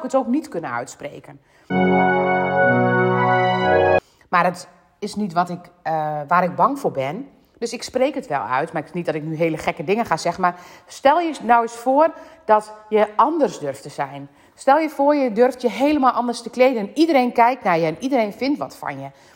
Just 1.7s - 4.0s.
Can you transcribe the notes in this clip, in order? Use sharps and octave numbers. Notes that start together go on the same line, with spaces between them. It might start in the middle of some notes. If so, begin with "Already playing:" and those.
Already playing: F#2 C#3 F#3 F#5
B2 F#3
B5
F#2 D#3 F#3 G#5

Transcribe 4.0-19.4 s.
Maar het is niet wat ik, uh, waar ik bang voor ben. Dus ik spreek het wel uit. Maar het is niet dat ik nu hele gekke dingen ga zeggen. Maar stel je nou eens voor dat je anders durft te zijn. Stel je voor, je durft je helemaal anders te kleden. En iedereen kijkt naar je en iedereen vindt wat van je.